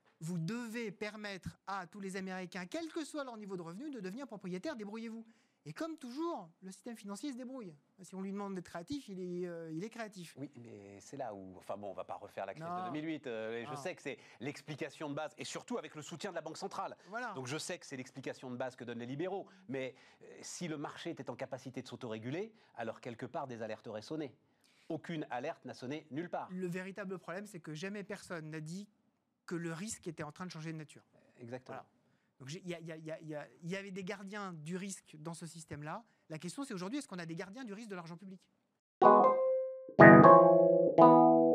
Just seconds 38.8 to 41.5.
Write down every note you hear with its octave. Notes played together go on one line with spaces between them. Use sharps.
G#3 B3 F#4
C5
G1 C2 B2 E3 G#4 D#5
E3 F3 C5 C#5 G#5
E3 B3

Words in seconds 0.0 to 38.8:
vous devez permettre à tous les Américains, quel que soit leur niveau de revenu, de devenir propriétaires, débrouillez-vous. Et comme toujours, le système financier se débrouille. Si on lui demande d'être créatif, il est, euh, il est créatif. Oui, mais c'est là où. Enfin bon, on va pas refaire la crise Non. de 2008. euh, et je Non. sais que c'est l'explication de base, et surtout avec le soutien de la Banque centrale. Voilà. Donc je sais que c'est l'explication de base que donnent les libéraux. Mais euh, si le marché était en capacité de s'autoréguler, alors quelque part des alertes auraient sonné. Aucune alerte n'a sonné nulle part. Le véritable problème, c'est que jamais personne n'a dit que le risque était en train de changer de nature. Exactement. Voilà. Donc il y, a- a- a- avait des gardiens du risque dans ce système-là. La question, c'est aujourd'hui, est-ce qu'on a des gardiens du risque de l'argent public?